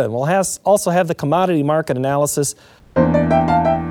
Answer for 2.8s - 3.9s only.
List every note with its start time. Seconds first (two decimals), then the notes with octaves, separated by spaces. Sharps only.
2.96 E2 E3 A#3 D4 C5
3.14 D5
3.31 E5 G5
3.48 F5 A5
3.65 E5 G5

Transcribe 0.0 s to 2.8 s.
And we'll has, also have the commodity market analysis